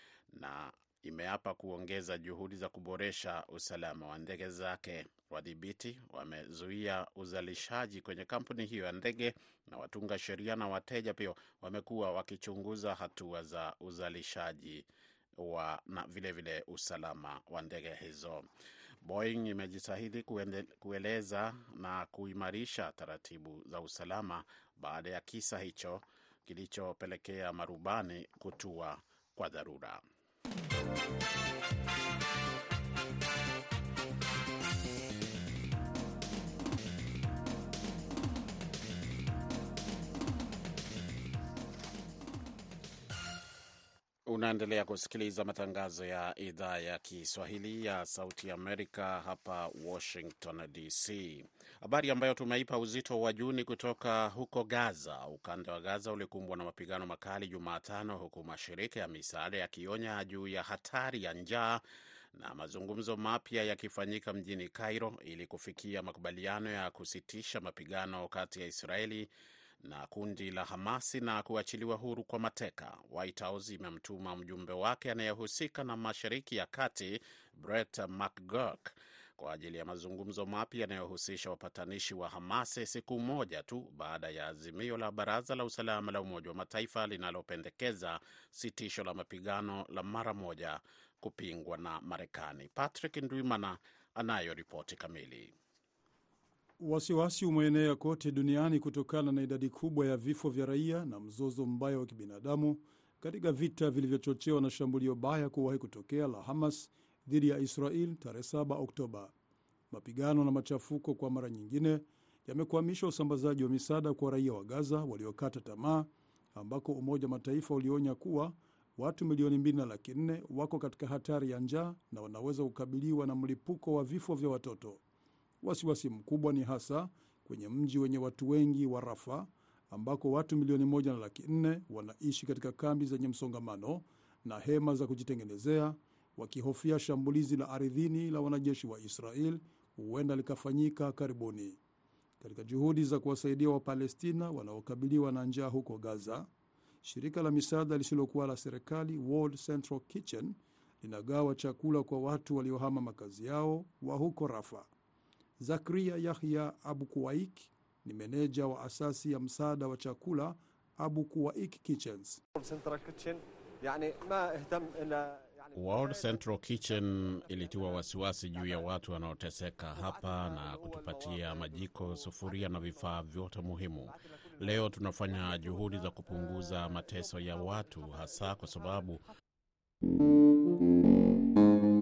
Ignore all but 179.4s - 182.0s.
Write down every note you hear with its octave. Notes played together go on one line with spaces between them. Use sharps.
F1
D3
F3
F2
F#1
G#2
G#2